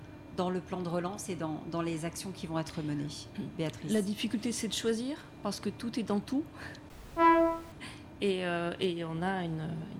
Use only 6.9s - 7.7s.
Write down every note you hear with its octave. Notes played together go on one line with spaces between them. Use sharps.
E4